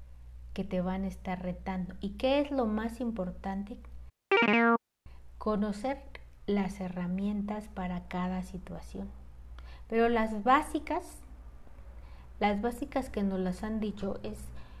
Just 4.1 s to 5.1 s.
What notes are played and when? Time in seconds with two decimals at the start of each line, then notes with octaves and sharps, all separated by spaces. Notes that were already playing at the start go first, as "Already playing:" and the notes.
4.31 G4
4.37 A#4
4.42 A#3
4.48 G#3
4.53 A#3